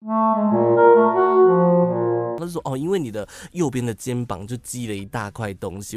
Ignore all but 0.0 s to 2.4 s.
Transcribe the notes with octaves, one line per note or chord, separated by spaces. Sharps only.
A3
G#3
A#2
A#4
A3
F#4
F3
A#2